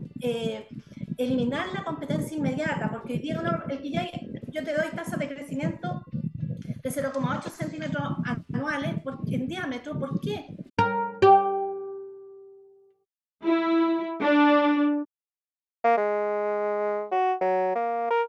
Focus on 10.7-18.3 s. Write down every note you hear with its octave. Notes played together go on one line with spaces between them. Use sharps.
A#4
G4
E4
D4
A#3
G#3
F#4
F#3
A#3
A#4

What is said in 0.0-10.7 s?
eh, eliminar la competencia inmediata, porque hoy yo te doy tasa de crecimiento de 0,8 centímetros anuales en diámetro, ¿por qué?